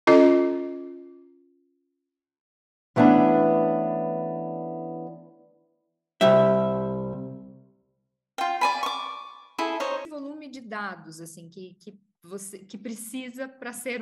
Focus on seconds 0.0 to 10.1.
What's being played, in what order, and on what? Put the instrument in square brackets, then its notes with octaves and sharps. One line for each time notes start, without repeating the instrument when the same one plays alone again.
[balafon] C#4 F4 A4 D#5
[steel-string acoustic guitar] E3 A3 B3 C#4 D4
[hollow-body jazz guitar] C2 G3 E5
[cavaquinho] F4 G5
D5 G#5 B5
C#6 D6
E4 G#4 A4
D#4 C5 C#5 D#5